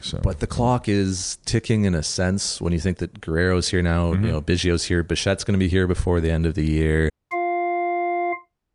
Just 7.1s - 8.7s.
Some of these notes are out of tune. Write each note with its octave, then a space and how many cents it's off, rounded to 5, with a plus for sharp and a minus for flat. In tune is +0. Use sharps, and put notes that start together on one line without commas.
F4 +0 F5 +0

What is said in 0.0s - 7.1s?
So But the clock is ticking in a sense when you think that Guerrero's here now, Mm-hmm. you know, Biggio's here, Bichette's going to be here before the end of the year.